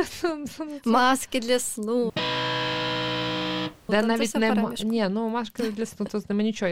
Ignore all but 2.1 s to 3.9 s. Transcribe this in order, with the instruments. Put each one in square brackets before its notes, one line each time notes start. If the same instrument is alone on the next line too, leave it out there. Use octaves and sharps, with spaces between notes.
[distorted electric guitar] D#4 B4